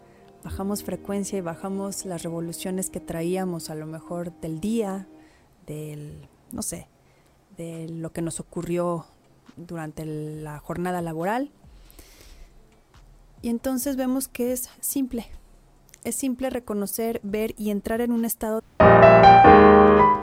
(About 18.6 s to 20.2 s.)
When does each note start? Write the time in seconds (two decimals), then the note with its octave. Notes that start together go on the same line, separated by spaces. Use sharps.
18.80 A#1 A#2 G3 D#5
19.02 E5
19.23 G5
19.44 D#2 D#3 G#3
19.99 B5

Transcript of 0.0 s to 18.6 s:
bajamos frecuencia y bajamos las revoluciones que traíamos a lo mejor del día, del, no sé, de lo que nos ocurrió durante la jornada laboral. Y entonces vemos que es simple. Es simple reconocer, ver y entrar en un estado